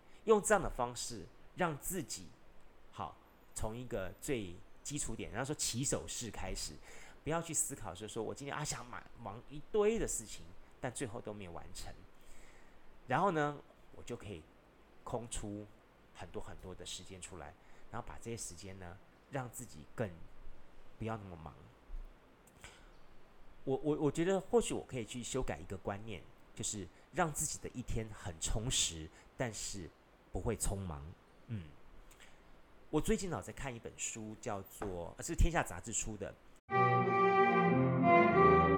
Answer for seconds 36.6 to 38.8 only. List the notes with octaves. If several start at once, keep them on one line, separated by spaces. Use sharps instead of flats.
B2 F#3 G4
A#2 F#3 G4
A#2 F3
F2 C3 F3
A2 E3 G3 F4
E2 C#3 F#3 G4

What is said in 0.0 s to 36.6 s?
用这样的方式让自己好从一个最基础点，然后说起手式开始。不要去思考，就是说我今天啊想忙忙一堆的事情，但最后都没有完成。然后呢，我就可以空出很多很多的时间出来，然后把这些时间呢，让自己更不要那么忙。我我我觉得或许我可以去修改一个观念，就是让自己的一天很充实，但是不会匆忙。嗯，我最近老在看一本书，叫做是天下杂志出的。